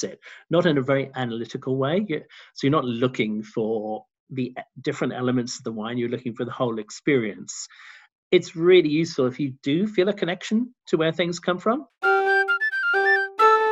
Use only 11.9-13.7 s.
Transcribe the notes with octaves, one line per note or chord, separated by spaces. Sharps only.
G4 F6
G6
F6
A6
G6
F6
G4 G6
A6
G6
A4 E6